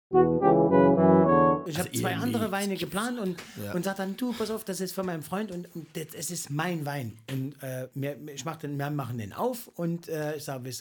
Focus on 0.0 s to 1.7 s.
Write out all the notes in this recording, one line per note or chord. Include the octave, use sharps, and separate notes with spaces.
E2 B2 F#4
C#2 C#3 E3 G4
F#2 C#3 E3 B4
F#2 E3
E2 D3 C#5